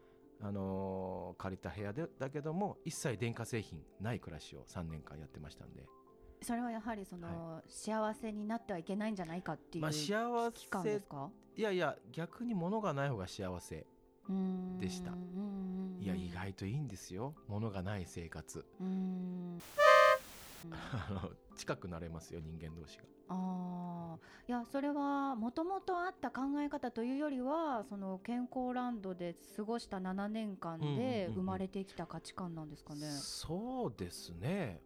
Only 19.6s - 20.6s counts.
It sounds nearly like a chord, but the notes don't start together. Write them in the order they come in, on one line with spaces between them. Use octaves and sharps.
D5 D#5 C5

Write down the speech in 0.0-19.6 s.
あのー、借りた部屋でだけども一切電化製品ない暮らしを3年間やってましたんで。それはやはりその、はい、幸せになってはいけないんじゃないかっていう、まあ、幸せいやいや逆に物がない方が幸せでした。いや意外といいんですよ。物がない生活